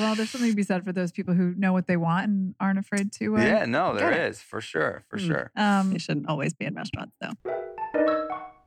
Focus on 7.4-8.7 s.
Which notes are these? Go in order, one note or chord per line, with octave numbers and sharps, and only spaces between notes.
F#4 G#4 A#4 B4 E5 G5
A5
D4 D#4 A#4 B4 D5 D#5
D#5 C#6 E6 G#6
F#5 C#6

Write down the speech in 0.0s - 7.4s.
Well, there's something to be said for those people who know what they want and aren't afraid to. Uh, yeah, no, there get it. is, for sure, for Hmm. sure. Um. They shouldn't always be in restaurants though.